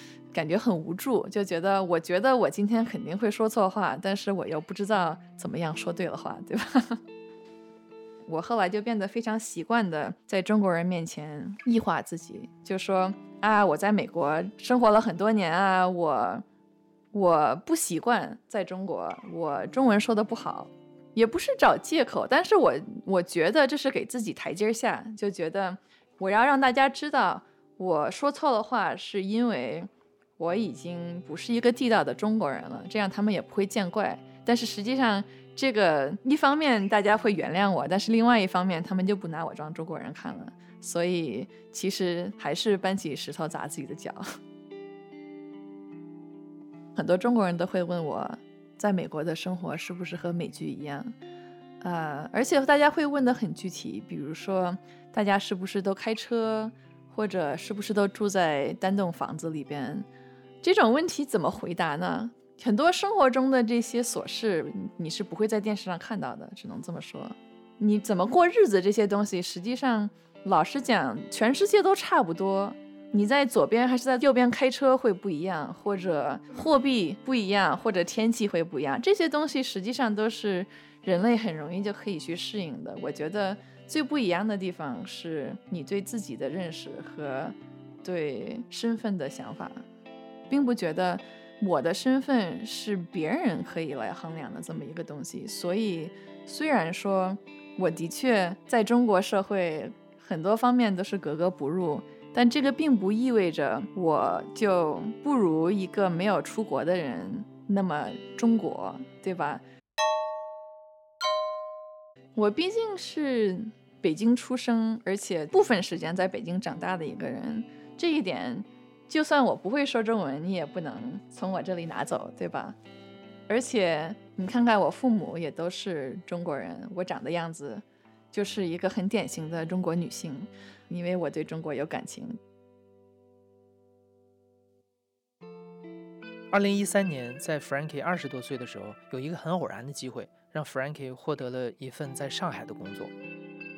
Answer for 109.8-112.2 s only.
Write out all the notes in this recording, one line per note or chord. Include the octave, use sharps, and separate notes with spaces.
D#5 A5 C#6
D#5 F#5 C6 F6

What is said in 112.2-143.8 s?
我毕竟是北京出生，而且部分时间在北京长大的一个人，这一点，就算我不会说中文，你也不能从我这里拿走，对吧？而且你看看我父母也都是中国人，我长的样子就是一个很典型的中国女性，因为我对中国有感情。二零一三年，在 Frankie 二十多岁的时候，有一个很偶然的机会，让 Frankie 获得了一份在上海的工作。